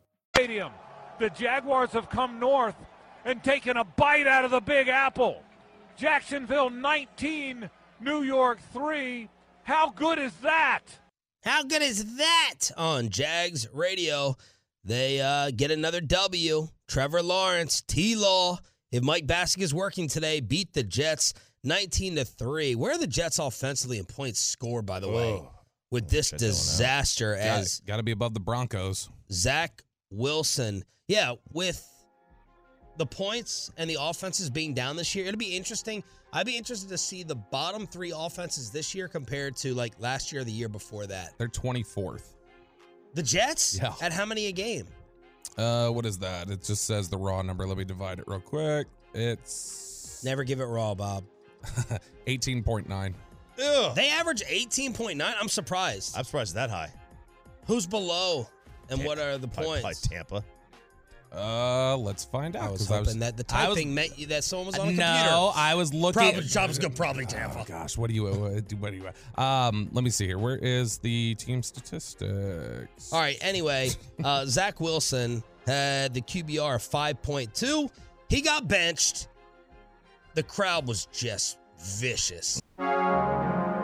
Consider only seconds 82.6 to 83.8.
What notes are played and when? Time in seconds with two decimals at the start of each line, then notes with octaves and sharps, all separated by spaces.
82.78 F#3 C#4 G#4 C#5 F5
83.08 D#2 C#3 G#3
83.38 F#2 F3 G#3